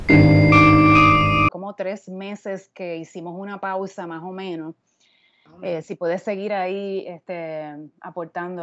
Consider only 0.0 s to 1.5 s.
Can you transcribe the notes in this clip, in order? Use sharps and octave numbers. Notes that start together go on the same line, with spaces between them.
G#1 G2 D#3 C7
D6 D7
D#6 D#7